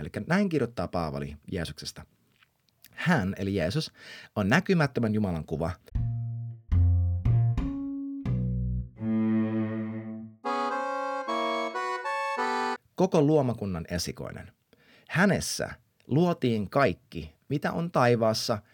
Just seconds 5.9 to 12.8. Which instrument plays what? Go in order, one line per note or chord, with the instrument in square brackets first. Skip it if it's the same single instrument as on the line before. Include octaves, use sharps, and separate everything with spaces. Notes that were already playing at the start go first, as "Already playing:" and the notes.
[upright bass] A#2
F2
A#2
C#4
B1
[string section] A2
[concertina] B3 C#4 G#4
C#4 C5
A#3 E4 C#5 C#6
F#4 B4
C#5 A5
B3 G4 A4 B4